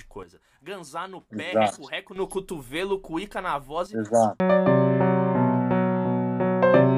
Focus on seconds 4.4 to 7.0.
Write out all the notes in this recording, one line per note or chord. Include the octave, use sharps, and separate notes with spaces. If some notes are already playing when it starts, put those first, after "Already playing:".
Already playing: F#3
D5
C3 D5
F#3
B2
F#3
B2
F#3
C5
C3 D5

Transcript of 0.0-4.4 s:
coisas. Ganzar no pé, reco, reco no cotovelo, cuíca na voz, Exato.